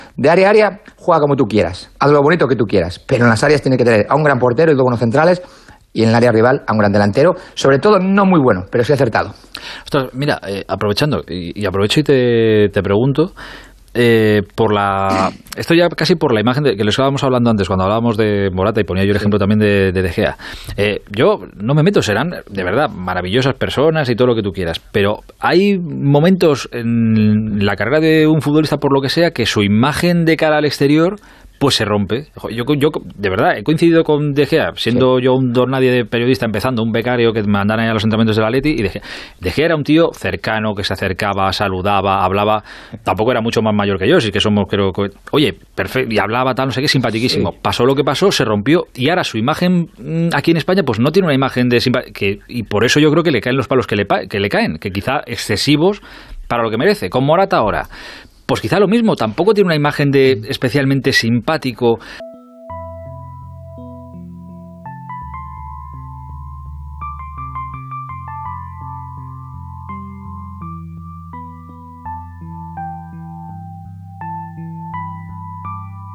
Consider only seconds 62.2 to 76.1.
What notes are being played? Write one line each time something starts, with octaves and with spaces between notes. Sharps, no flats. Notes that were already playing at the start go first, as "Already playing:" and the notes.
Already playing: B3 E5
B3
F2 B5
C3
F2
B3
F3
F3
C3 A5
B5
D2
C6
D2
C3
D2
D2
D2 D6
C6
C3 D6
C6
C3 D6
D6
F2 C6
A5
F2 B5
C3
C3
F2
G3 C6
F2
E3 D6
F2
B3 B5
B3
F2 A5
E3
E3 G5
E3
G2
G2
E3 A5
E3
G2 B5
G2
G2 D6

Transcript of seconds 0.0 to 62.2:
De área a área, juega como tú quieras, haz lo bonito que tú quieras, pero en las áreas tiene que tener a un gran portero y dos buenos centrales y en el área rival a un gran delantero, sobre todo no muy bueno, pero sí acertado. mira, eh, aprovechando, y, aprovecho y te, te pregunto, eh, por la esto ya casi por la imagen de, que les estábamos hablando antes cuando hablábamos de Morata y ponía yo el ejemplo también de, de, Gea. Eh, yo no me meto serán de verdad maravillosas personas y todo lo que tú quieras pero hay momentos en la carrera de un futbolista por lo que sea que su imagen de cara al exterior pues se rompe. Yo, yo de verdad, he coincidido con De Gea, siendo yo un nadie de periodista empezando, un becario que me andara a los entrenamientos de la Leti, y De Gea, de Gea era un tío cercano, que se acercaba, saludaba, hablaba, tampoco era mucho más mayor que yo, sí que somos, creo que, oye, perfecto, y hablaba tal, no sé qué, simpaticísimo. Pasó lo que pasó, se rompió, y ahora su imagen mm, aquí en España, pues no tiene una imagen de que Y por eso yo creo que le caen los palos que le, que le caen, que quizá excesivos para lo que merece. Con Morata ahora, pues quizá lo mismo, tampoco tiene una imagen de especialmente simpático